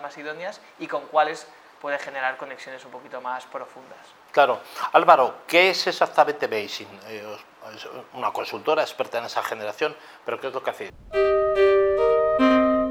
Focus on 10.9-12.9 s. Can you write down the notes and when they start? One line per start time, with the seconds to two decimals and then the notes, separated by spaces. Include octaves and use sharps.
11.13 G4 D#5
11.55 G4 D5
11.98 A#4 D#5
12.40 C4 D#5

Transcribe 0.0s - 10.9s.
más idóneas y con cuáles puede generar conexiones un poquito más profundas. Claro. Álvaro, ¿qué es exactamente Basing? Eh, una consultora experta en esa generación, pero ¿qué es lo que hacéis?